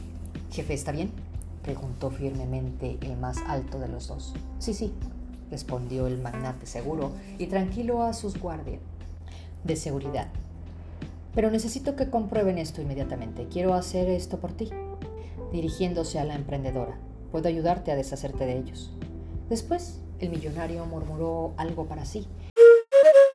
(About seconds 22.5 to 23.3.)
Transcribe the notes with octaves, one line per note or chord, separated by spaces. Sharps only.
A#4
C#5
D#5
C#5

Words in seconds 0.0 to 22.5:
Jefe, ¿está bien? Preguntó firmemente el más alto de los dos. Sí, sí, respondió el magnate seguro y tranquilo a sus guardias de seguridad. Pero necesito que comprueben esto inmediatamente. Quiero hacer esto por ti. Dirigiéndose a la emprendedora. Puedo ayudarte a deshacerte de ellos. Después, el millonario murmuró algo para sí